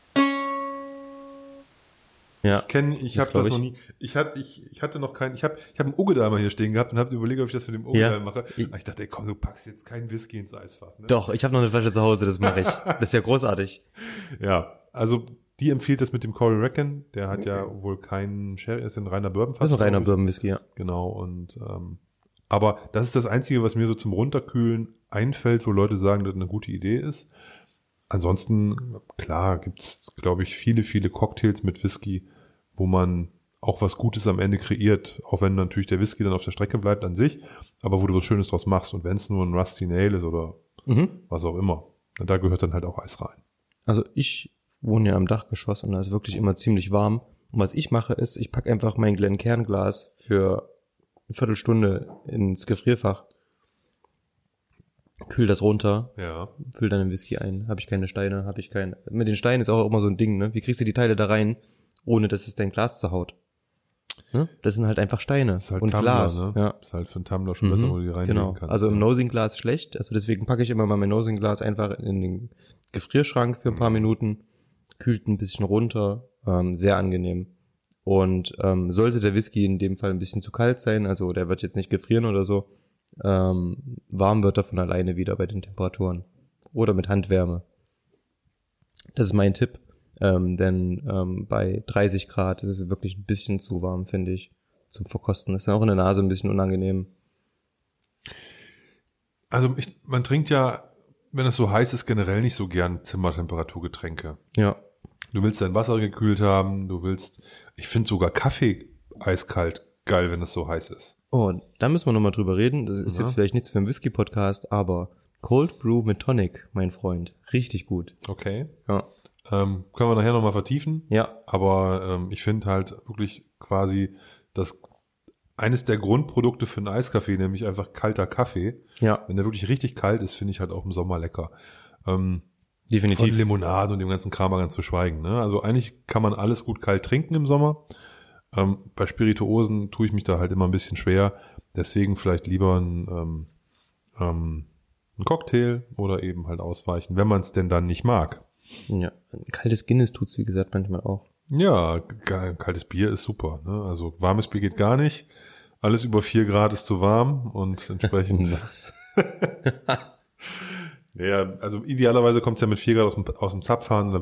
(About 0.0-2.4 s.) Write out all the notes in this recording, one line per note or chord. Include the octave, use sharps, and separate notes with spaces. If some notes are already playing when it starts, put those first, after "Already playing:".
C#4 C#5